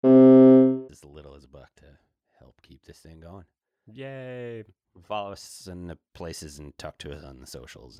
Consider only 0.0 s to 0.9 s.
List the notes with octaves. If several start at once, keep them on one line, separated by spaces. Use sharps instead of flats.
C3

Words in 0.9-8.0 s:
as little as a buck to help keep this thing going. Yay! Follow us in the places and talk to us on the socials